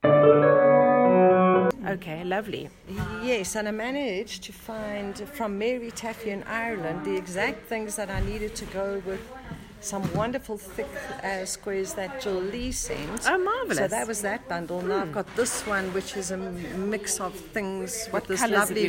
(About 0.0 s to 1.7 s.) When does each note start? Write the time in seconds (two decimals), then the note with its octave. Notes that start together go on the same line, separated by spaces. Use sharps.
0.04 D3 D5
0.23 A4
0.30 D3 B4
0.42 C#5
0.55 B3
0.80 B3
1.05 F#3
1.30 F#3
1.56 B4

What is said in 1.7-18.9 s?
France. Mm-hmm. Okay, lovely. Yes, and I managed to find from Mary Taffy in Ireland the exact things that I needed to go with some wonderful thick uh, squares that Julie sent. Oh, marvelous! So that was that bundle. Now I've got this one, which is a mix of things what with this lovely